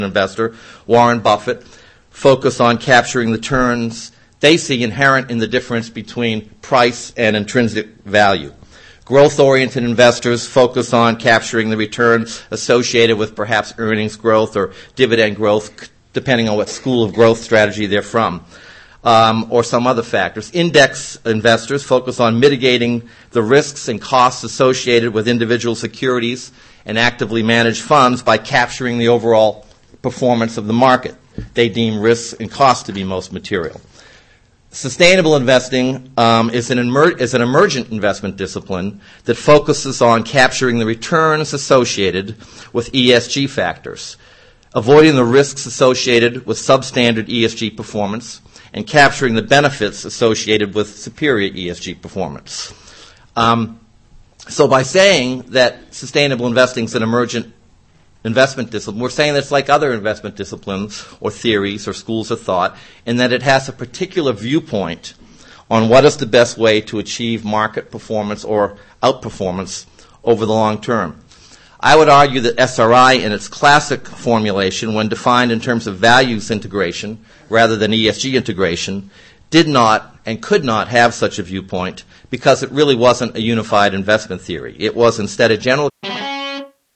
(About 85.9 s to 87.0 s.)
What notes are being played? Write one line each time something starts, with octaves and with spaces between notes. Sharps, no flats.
G3
B3
G#3
C#4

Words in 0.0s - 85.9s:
Investor, Warren Buffett, focus on capturing the returns they see inherent in the difference between price and intrinsic value. Growth oriented investors focus on capturing the returns associated with perhaps earnings growth or dividend growth, depending on what school of growth strategy they're from um, or some other factors. Index investors focus on mitigating the risks and costs associated with individual securities and actively managed funds by capturing the overall performance of the market. They deem risks and costs to be most material. Sustainable investing um, is, an emer- is an emergent investment discipline that focuses on capturing the returns associated with ESG factors, avoiding the risks associated with substandard ESG performance, and capturing the benefits associated with superior ESG performance. Um, so by saying that sustainable investing is an emergent investment discipline, we're saying that it's like other investment disciplines or theories or schools of thought in that it has a particular viewpoint on what is the best way to achieve market performance or outperformance over the long term. I would argue that SRI in its classic formulation, when defined in terms of values integration rather than ESG integration, did not and could not have such a viewpoint because it really wasn't a unified investment theory. It was instead a general